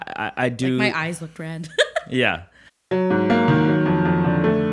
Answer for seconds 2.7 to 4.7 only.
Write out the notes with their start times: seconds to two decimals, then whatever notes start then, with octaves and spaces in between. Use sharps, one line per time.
2.91 F#3
3.10 G#2
3.30 A#3
3.48 D#3
3.68 F#3
3.86 F2
4.05 F2
4.25 D3
4.44 A3